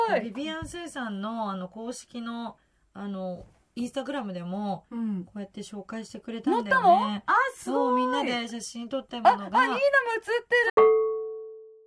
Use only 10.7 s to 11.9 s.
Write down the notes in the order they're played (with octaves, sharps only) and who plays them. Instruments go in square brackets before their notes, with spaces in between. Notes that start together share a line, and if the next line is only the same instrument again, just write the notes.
[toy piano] A4 F#5 C#6